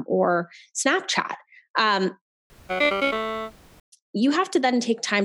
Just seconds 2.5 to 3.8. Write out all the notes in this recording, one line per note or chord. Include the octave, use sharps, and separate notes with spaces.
F#3
D4
G3
C#4
A3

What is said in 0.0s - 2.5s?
or Snapchat. Um,